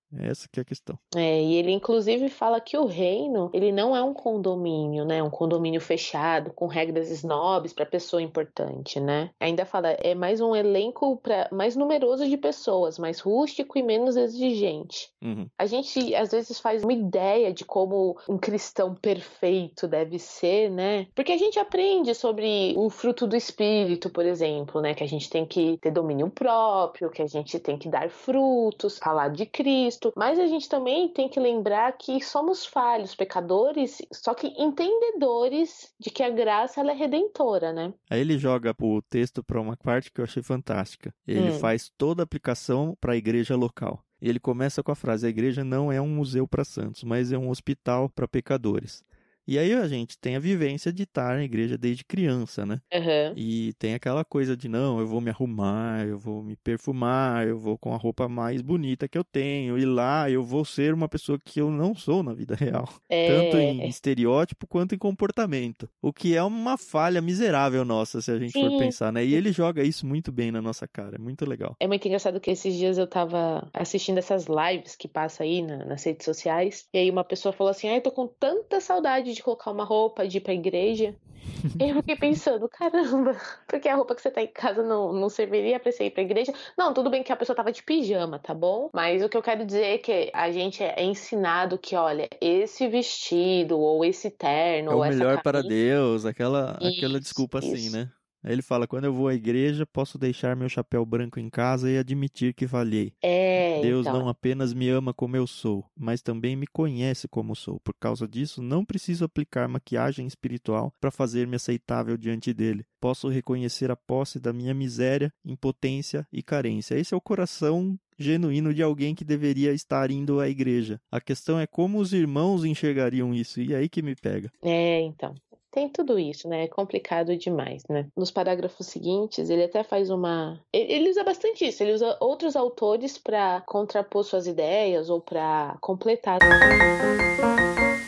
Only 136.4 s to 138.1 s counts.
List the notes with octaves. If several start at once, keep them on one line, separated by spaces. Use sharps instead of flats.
F3 A#6
G#6
G#3 C4 A#6
C7
F3 A#6
G#3 C4
F3 C7
A#3 C#4
F3 A#6
A#3 C#4 C7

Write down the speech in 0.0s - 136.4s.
Essa que é a questão. É, e ele inclusive fala que o reino, ele não é um condomínio, né? Um condomínio fechado com regras snobs para pessoa importante, né? Ainda fala, é mais um elenco para mais numeroso de pessoas, mais rústico e menos exigente. Uhum. A gente às vezes faz uma ideia de como um cristão perfeito deve ser, né? Porque a gente aprende sobre o fruto do espírito, por exemplo, né? Que a gente tem que ter domínio próprio, que a gente tem que dar frutos, falar de Cristo Cristo, mas a gente também tem que lembrar que somos falhos, pecadores, só que entendedores de que a graça ela é redentora, né? Aí ele joga o texto para uma parte que eu achei fantástica. Ele hum. faz toda a aplicação para a igreja local. Ele começa com a frase: A igreja não é um museu para santos, mas é um hospital para pecadores. E aí a gente tem a vivência de estar na igreja desde criança, né? Uhum. E tem aquela coisa de não, eu vou me arrumar, eu vou me perfumar, eu vou com a roupa mais bonita que eu tenho, e lá eu vou ser uma pessoa que eu não sou na vida real. É. Tanto em estereótipo quanto em comportamento. O que é uma falha miserável nossa, se a gente Sim. for pensar, né? E ele joga isso muito bem na nossa cara, é muito legal. É muito engraçado que esses dias eu tava assistindo essas lives que passa aí na, nas redes sociais, e aí uma pessoa falou assim: ai, tô com tanta saudade de colocar uma roupa, de ir pra igreja. eu fiquei pensando, caramba, porque a roupa que você tá em casa não, não serviria pra você ir pra igreja? Não, tudo bem que a pessoa tava de pijama, tá bom? Mas o que eu quero dizer é que a gente é ensinado que, olha, esse vestido, ou esse terno, é ou o melhor camisa... para Deus, aquela, isso, aquela desculpa assim, isso. assim, né? Aí ele fala: quando eu vou à igreja, posso deixar meu chapéu branco em casa e admitir que falhei. É, Deus então. não apenas me ama como eu sou, mas também me conhece como sou. Por causa disso, não preciso aplicar maquiagem espiritual para fazer-me aceitável diante dele. Posso reconhecer a posse da minha miséria, impotência e carência. Esse é o coração genuíno de alguém que deveria estar indo à igreja. A questão é como os irmãos enxergariam isso, e é aí que me pega. É, então tem tudo isso, né? É complicado demais, né? Nos parágrafos seguintes, ele até faz uma. Ele usa bastante isso, ele usa outros autores para contrapor suas ideias ou para completar